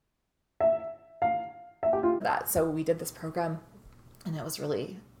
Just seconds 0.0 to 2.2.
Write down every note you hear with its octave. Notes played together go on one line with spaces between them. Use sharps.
E5
F5
E5
G4
F4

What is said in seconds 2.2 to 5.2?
that? So we did this program, and it was really,